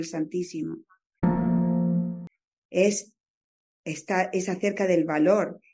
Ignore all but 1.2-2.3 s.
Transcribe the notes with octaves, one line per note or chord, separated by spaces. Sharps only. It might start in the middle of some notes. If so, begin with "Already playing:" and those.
F3 A3 A#3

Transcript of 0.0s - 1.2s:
Santísimo.